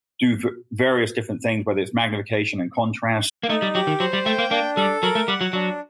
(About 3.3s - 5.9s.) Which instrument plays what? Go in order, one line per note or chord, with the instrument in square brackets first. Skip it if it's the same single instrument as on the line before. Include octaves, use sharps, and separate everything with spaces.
[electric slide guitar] A#3
[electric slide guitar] A3 [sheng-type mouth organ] D#4
[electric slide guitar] G3
[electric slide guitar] F#3 [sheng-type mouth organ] G4
[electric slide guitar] D#3
[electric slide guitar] F#3 [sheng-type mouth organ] C5
[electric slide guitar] G3
[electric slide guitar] A3 [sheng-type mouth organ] G5
[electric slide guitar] A#3
[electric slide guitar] A#3 [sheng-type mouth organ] D4
[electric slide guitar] G3 [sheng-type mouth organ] A4
[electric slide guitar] F#3 [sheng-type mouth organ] A#4
[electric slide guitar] A3
[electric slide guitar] G3 [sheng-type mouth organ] F#5
[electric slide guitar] F#3
[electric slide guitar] F#3 [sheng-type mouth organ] D4